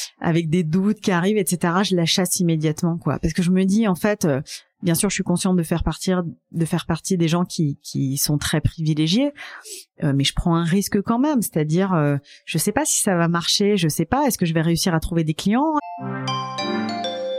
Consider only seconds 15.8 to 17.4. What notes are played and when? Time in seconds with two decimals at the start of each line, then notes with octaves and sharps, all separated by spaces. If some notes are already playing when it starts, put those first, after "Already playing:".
Already playing: F5 A5
15.97 C3 G3 C4
16.28 G5 C6
16.58 A2 G3 D4 F4 D5 G5
16.89 F5
17.04 C5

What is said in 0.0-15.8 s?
avec des doutes qui arrivent, etc., je la chasse immédiatement, quoi. Parce que je me dis, en fait, Bien sûr, je suis consciente de faire partir, de faire partie des gens qui qui sont très privilégiés, euh, mais je prends un risque quand même. C'est-à-dire, euh, je sais pas si ça va marcher, je sais pas. Est-ce que je vais réussir à trouver des clients?